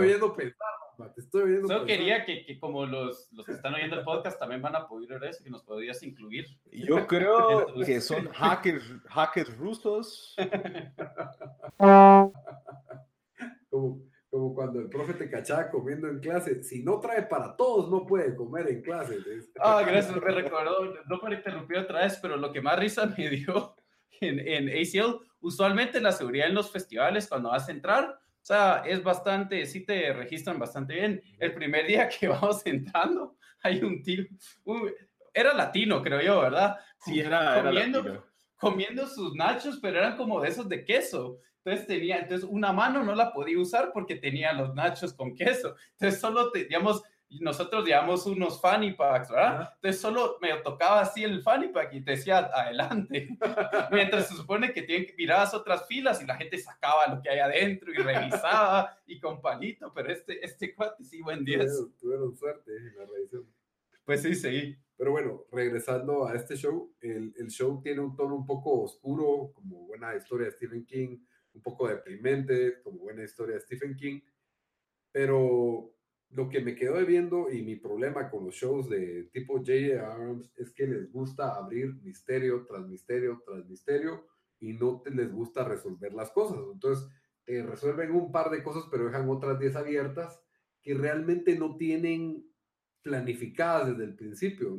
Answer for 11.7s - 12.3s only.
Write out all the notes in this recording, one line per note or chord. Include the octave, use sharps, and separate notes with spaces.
G3